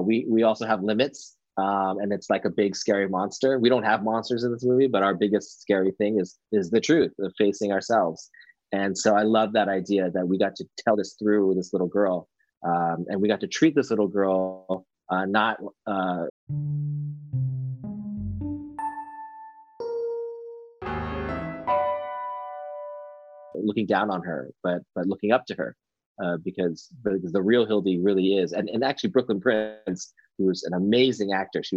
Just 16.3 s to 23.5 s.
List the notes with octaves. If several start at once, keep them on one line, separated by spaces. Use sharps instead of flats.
D3
C3
G#3
F#1
D4
A5
A#4
G#1 D#2 F#4 G#5
C#4 G4 G#4
E3 C4 D#4 E5
D5 F#5 B5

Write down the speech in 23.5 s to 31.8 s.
looking down on her, but but looking up to her, uh, because because the real Hildy really is, and and actually Brooklyn Prince, who was an amazing actor, she